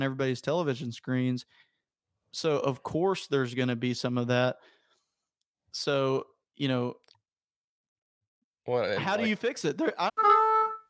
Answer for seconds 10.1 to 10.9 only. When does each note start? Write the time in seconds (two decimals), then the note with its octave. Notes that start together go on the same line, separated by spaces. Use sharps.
10.18 A4
10.23 G#4
10.29 A4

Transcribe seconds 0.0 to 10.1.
everybody's television screens. So of course there's going to be some of that. So, you know, well, how like, do you fix it? There, I